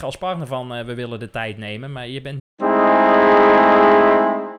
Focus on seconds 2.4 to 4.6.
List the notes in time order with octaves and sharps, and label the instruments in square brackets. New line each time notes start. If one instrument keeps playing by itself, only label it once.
[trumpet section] G#3 A3 C4 D#4 E4 G#4